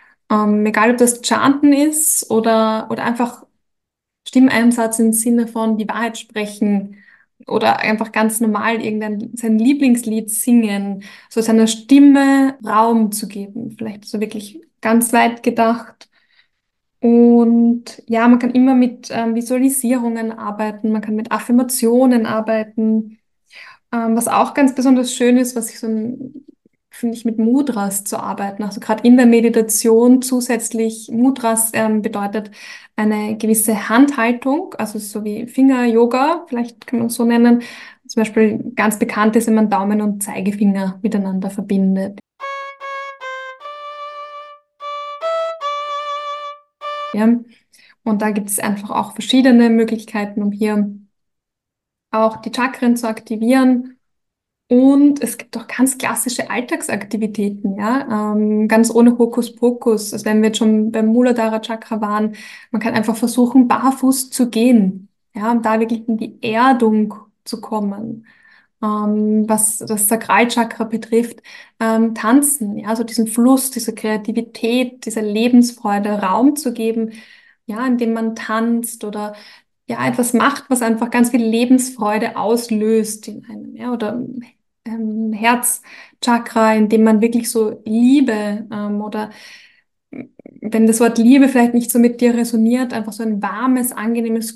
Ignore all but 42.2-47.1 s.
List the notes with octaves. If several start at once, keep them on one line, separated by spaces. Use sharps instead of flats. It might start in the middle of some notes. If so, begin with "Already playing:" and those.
C#5
C#5
C5
D5
D5
E5
D5
D5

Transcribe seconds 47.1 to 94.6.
Ja? Und da gibt es einfach auch verschiedene Möglichkeiten, um hier auch die Chakren zu aktivieren und es gibt auch ganz klassische Alltagsaktivitäten, ja, ähm, ganz ohne Hokuspokus. Also wenn wir jetzt schon beim Muladhara Chakra waren, man kann einfach versuchen, barfuß zu gehen, ja, um da wirklich in die Erdung zu kommen. Ähm, was das Sakralchakra betrifft, ähm, tanzen, ja, so diesen Fluss, diese Kreativität, diese Lebensfreude Raum zu geben, ja, indem man tanzt oder ja, etwas macht, was einfach ganz viel Lebensfreude auslöst in einem, ja, oder ähm, Herzchakra, in dem man wirklich so Liebe ähm, oder wenn das Wort Liebe vielleicht nicht so mit dir resoniert, einfach so ein warmes, angenehmes